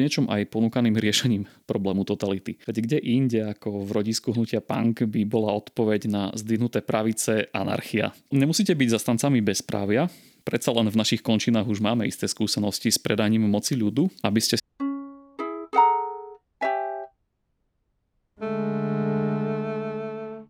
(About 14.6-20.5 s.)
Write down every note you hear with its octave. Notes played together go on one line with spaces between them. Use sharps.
C#4
E4 G#4
G#4 A4 F#5 A#5
G4 C#5 E5 G#5
D3 G#3 A3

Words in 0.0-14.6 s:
v niečom aj ponúkaným riešením problému totality. Veď kde inde ako v rodisku hnutia punk by bola odpoveď na zdvihnuté pravice anarchia. Nemusíte byť zastancami bezprávia, Predsa len v našich končinách už máme isté skúsenosti s predaním moci ľudu, aby ste